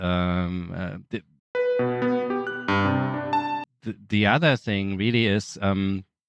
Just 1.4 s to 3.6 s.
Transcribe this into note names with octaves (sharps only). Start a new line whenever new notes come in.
B4
B2
B3
G4
F#6
G2
C3
D4
A5